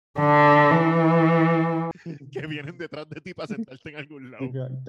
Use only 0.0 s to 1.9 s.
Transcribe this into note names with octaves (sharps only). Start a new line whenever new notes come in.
D3
E3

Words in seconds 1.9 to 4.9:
que vienen detrás de ti para sentarte en algún lado.